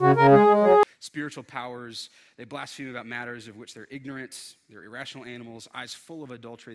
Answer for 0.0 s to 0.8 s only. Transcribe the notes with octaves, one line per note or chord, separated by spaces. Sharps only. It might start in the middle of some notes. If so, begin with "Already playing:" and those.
C#3 F#4
C#3 A#4
G#3 G#4
G#3
F#3 G#4